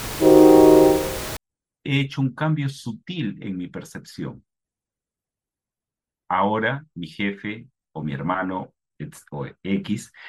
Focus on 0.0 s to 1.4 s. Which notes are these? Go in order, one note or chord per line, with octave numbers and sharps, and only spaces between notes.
D#3 D#4 F#4 G4 C5